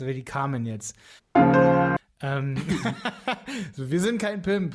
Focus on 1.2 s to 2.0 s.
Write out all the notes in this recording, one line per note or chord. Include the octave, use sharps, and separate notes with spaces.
D#2 C#3 F3 F4
C5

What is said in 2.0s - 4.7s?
Ähm, so, wir sind kein Pimp,